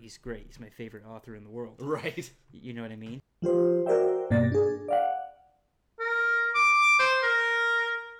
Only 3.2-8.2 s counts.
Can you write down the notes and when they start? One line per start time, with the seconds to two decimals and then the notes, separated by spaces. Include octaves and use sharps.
3.42 F3 F4 G4 C5
3.86 F#4 A#4 C5 D5 E5 G5
4.30 G2 B2 A#3 D5 A6 A#6
4.52 D4 G#4
4.88 D5 F5 F#5
6.00 A#4
6.55 D6
6.99 C5
7.23 A#4